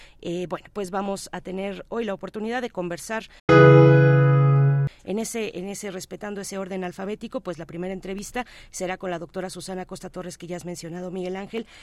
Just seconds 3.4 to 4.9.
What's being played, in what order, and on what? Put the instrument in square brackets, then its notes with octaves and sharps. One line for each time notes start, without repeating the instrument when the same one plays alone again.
[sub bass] C#3 [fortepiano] E3 G#4 B4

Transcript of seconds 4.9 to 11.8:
en ese, en ese, respetando ese orden alfabético, pues la primera entrevista será con la doctora Susana Costa Torres, que ya has mencionado, Miguel Ángel.